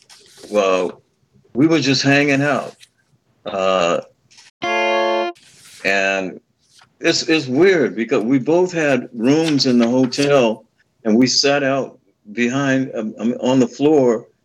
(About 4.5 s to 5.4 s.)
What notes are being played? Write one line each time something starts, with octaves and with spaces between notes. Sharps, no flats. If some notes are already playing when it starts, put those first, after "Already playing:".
A3 F4 C#5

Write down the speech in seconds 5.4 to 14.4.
and it's it's weird because we both had rooms in the hotel, and we sat out behind um, on the floor